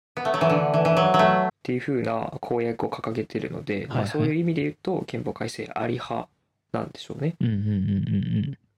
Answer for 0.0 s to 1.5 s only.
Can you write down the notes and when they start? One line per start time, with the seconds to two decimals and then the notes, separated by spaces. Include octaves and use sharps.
0.17 B3
0.25 A3
0.34 F#3
0.41 E3
0.50 D3
0.74 E3
0.85 E3
0.97 F#3
1.14 F#3
1.19 A3